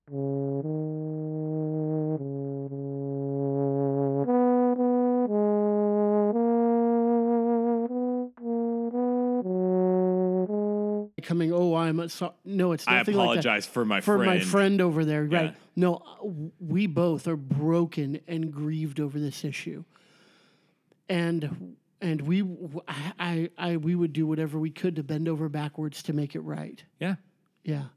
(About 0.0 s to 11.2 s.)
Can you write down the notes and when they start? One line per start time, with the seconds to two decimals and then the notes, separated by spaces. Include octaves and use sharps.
0.10 C#3
0.63 D#3
2.18 C#3
2.69 C#3
4.25 B3
4.76 B3
5.28 G#3
6.33 A#3
7.88 B3
8.40 A#3
8.92 B3
9.43 F#3
10.47 G#3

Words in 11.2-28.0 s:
coming. Oh, I'm a so, no. It's I nothing like that. apologize for my for my friend. friend over there. Right? No, we both are broken and grieved over this issue, and and we I, I we would do whatever we could to bend over backwards to make it right. yeah, Yeah.